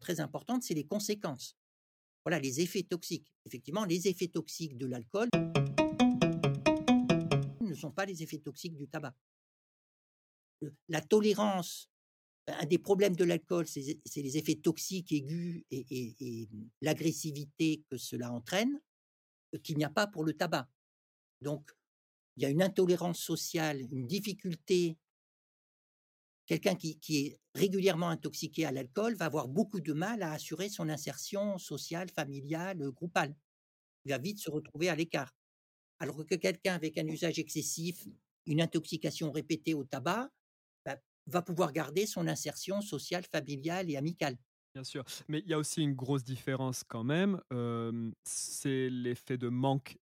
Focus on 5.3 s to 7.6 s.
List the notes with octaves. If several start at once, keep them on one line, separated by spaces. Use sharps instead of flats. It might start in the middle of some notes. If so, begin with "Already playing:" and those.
E3
C#3
D#4
B3
E3
C#3
D#4
B3
E3
C#3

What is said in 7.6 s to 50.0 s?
ne sont pas les effets toxiques du tabac. La tolérance, un des problèmes de l'alcool, c'est les effets toxiques aigus et, et l'agressivité que cela entraîne, qu'il n'y a pas pour le tabac. Donc, il y a une intolérance sociale, une difficulté. Quelqu'un qui, est régulièrement intoxiqué à l'alcool va avoir beaucoup de mal à assurer son insertion sociale, familiale, groupale. Il va vite se retrouver à l'écart. Alors que quelqu'un avec un usage excessif, une intoxication répétée au tabac, bah, va pouvoir garder son insertion sociale, familiale et amicale. Bien sûr, mais il y a aussi une grosse différence quand même, c'est l'effet de manque